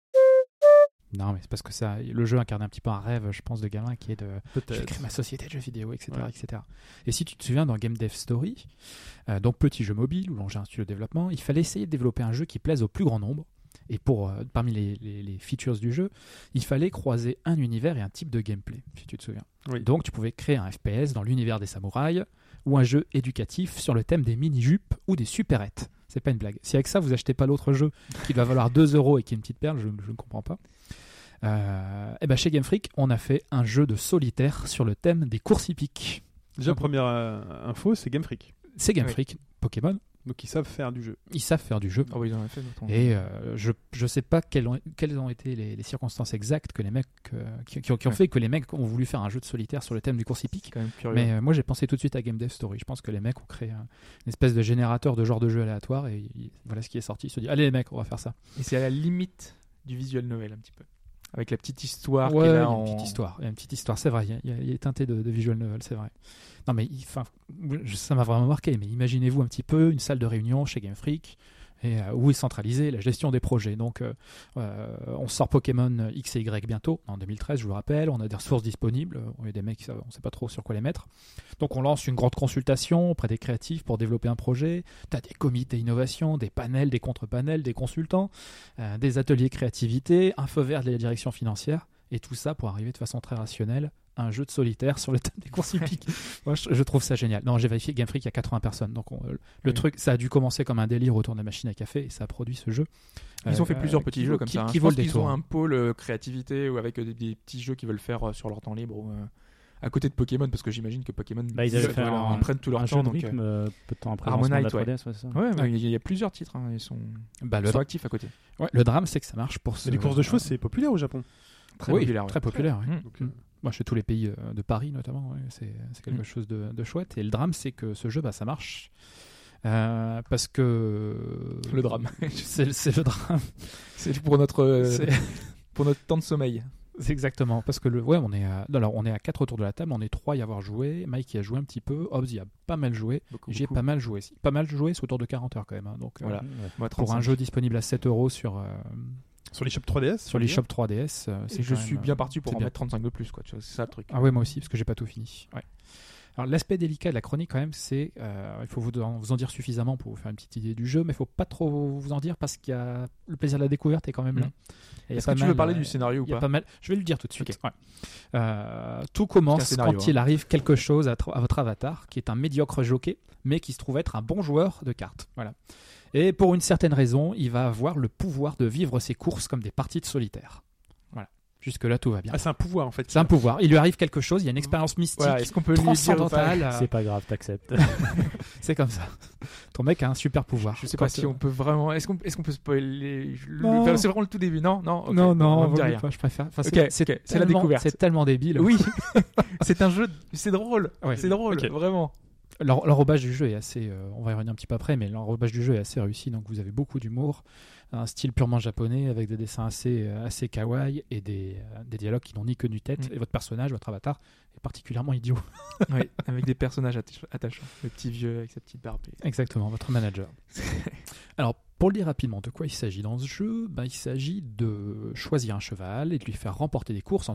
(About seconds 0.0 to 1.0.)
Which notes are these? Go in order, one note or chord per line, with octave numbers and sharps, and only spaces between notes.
C5
D5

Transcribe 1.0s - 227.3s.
Non, mais c'est parce que ça, le jeu incarne un petit peu un rêve, je pense, de gamin qui est de je vais Peut-être. créer ma société de jeux vidéo, etc., Ouais. etc. Et si tu te souviens dans Game Dev Story, euh, donc petit jeu mobile où l'on gère un studio de développement, il fallait essayer de développer un jeu qui plaise au plus grand nombre. Et pour euh, parmi les, les- les features du jeu, il fallait croiser un univers et un type de gameplay, si tu te souviens. Oui. Donc tu pouvais créer un FPS dans l'univers des samouraïs ou un jeu éducatif sur le thème des mini-jupes ou des supérettes. C'est pas une blague. Si avec ça vous achetez pas l'autre jeu qui doit valoir 2 euros et qui est une petite perle, je, je ne comprends pas. Euh, et ben chez Game Freak, on a fait un jeu de solitaire sur le thème des courses hippiques. Déjà, première euh, info, c'est Game Freak. C'est Game Oui. Freak, Pokémon. Donc ils savent faire du jeu. Ils savent faire du jeu. Ah oui, ils en ont fait d'autres. Et euh, je je sais pas quelles ont, quelles ont été les, les circonstances exactes que les mecs euh, qui, qui ont, qui ont fait que les mecs ont voulu faire un jeu de solitaire sur le thème des courses C'est hippiques. quand même curieux. Mais euh, moi j'ai pensé tout de suite à Game Dev Story. Je pense que les mecs ont créé un- une espèce de générateur de genre de jeu aléatoire et il- voilà ce qui est sorti. Ils se sont dit allez les mecs on va faire ça. Et c'est à la limite du visual novel un petit peu. Avec la petite histoire ouais, là une en... petite histoire. Une petite histoire, c'est vrai. Il y a- est teinté de, de visual novel, c'est vrai. Non mais enfin, ça m'a vraiment marqué. Mais imaginez-vous un petit peu une salle de réunion chez Game Freak et euh, où est centralisée la gestion des projets. Donc, euh, euh, on sort Pokémon X et Y bientôt, en 2013, je vous le rappelle. On a des ressources disponibles. Y a des mecs, on sait pas trop sur quoi les mettre. Donc, on lance une grande consultation auprès des créatifs pour développer un projet. T'as des comités innovation, des panels, des contre-panels, des consultants, des ateliers créativité, un feu vert de la direction financière. Et tout ça pour arriver de façon très rationnelle un jeu de solitaire sur le thème des courses hippiques. Moi, je, je trouve ça génial. Non, j'ai vérifié Game Freak, il y a 80 personnes. Donc, on- le Oui. truc, ça a dû commencer comme un délire autour de la machine à café et ça a produit ce jeu. Ils ont fait Euh, plusieurs petits qui jeux comme qui- ça. hein. Qui Je vaut pense le qu'ils détour. ont un pôle euh, créativité ou avec euh, des, des petits jeux qu'ils veulent faire euh, sur leur temps libre ou euh, à côté de Pokémon parce que j'imagine que Pokémon Bah, ils un- prennent tout leur un temps jeu de donc rythme euh, euh, peu de temps après Harmonite, le lancement de la ouais. 3DS, ouais, c'est ça. ouais, ouais, il y, a- il y a plusieurs titres hein, ils sont, Bah, ils le, sont actifs à côté ouais, le drame, c'est que ça marche pour ce- les courses de chevaux, c'est populaire au Japon. très oui, populaire. Très populaire, oui. Mm. Donc, euh, Moi, chez tous les pays euh, de Paris, notamment, ouais, c'est quelque Mm. chose de, de chouette. Et le drame, c'est que ce jeu, bah, ça marche. Euh, parce que. le drame C'est le drame. c'est pour notre euh, pour notre temps de sommeil exactement parce que le ouais on est à, alors on est à quatre autour de la table on est trois à y avoir joué Mike y a joué un petit peu Hobbs y a pas mal joué j'ai pas mal joué si. pas mal joué c'est autour de 40 heures quand même hein. donc Voilà. Ouais. Pour 35. un jeu disponible à 7 euros sur euh, Sur les shops 3DS sur les shops 3DS euh, c'est je suis bien euh, parti pour en bien. mettre 35 de plus quoi tu vois c'est ça le truc ah ouais moi aussi parce que j'ai pas tout fini ouais Alors l'aspect délicat de la chronique quand même, c'est euh, il faut vous en, vous en dire suffisamment pour vous faire une petite idée du jeu, mais il faut pas trop vous en dire parce qu'il y a le plaisir de la découverte est quand même là. A Est-ce que tu veux parler euh, du scénario ou il y a pas pas mal. Je vais le dire tout de suite. Ouais. Euh, tout commence scénario, quand hein. il arrive quelque chose à, à votre avatar, qui est un médiocre jockey, mais qui se trouve être un bon joueur de cartes. Voilà. Et pour une certaine raison, il va avoir le pouvoir de vivre ses courses comme des parties de solitaire. Voilà. Jusque là, tout va bien. Ah, c'est un pouvoir en fait. C'est un pouvoir. Il lui arrive quelque chose. Il y a une expérience mystique Voilà, est-ce qu'on peut lui dire ou pas transcendantale. euh, C'est pas grave, t'acceptes. C'est comme ça. Ton mec a un super pouvoir. Je sais pas si on peut vraiment. Est-ce qu'on est-ce qu'on peut spoiler le- enfin, C'est vraiment le tout début, non Non. Non, on non, dit mieux rien. pas, je préfère. Enfin, Ok, c'est c'est ok, c'est la découverte. C'est tellement débile. Oui, c'est un jeu. C'est drôle. Ouais. C'est drôle, vraiment. L'en- L'enrobage du jeu est assez, euh, on va y revenir un petit peu après, mais l'enrobage du jeu est assez réussi. Donc vous avez beaucoup d'humour, un style purement japonais avec des dessins assez, euh, assez kawaii et des, euh, des dialogues qui n'ont ni queue ni tête. Mm. Et votre personnage, votre avatar, est particulièrement idiot. Oui, avec des personnages atta- attachants. Le petit vieux avec sa petite barbe. Exactement, votre manager. Alors, pour le dire rapidement, de quoi il s'agit dans ce jeu? Ben, Il s'agit de choisir un cheval et de lui faire remporter des courses en